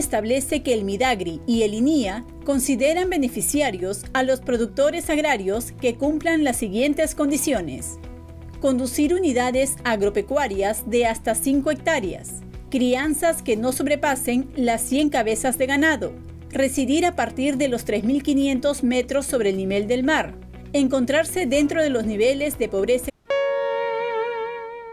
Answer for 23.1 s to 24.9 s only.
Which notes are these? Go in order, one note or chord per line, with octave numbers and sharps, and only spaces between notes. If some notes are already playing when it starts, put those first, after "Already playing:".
A#4 C#5